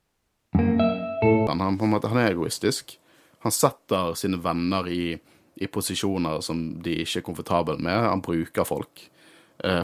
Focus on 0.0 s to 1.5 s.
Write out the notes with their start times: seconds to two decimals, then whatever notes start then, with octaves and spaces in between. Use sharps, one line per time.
0.55 F#2 A#3
0.80 E5
1.22 A2 A4